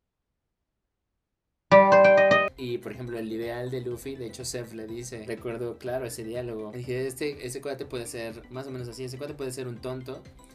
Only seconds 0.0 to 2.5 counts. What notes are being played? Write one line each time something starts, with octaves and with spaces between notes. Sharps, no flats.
G3
C5
G5
D#5
D#5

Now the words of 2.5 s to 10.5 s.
Y por ejemplo, el ideal de Luffy, de hecho, Seth le dice: Recuerdo claro ese diálogo. Dije: este, Ese cuate puede ser más o menos así. Ese cuate puede ser un tonto.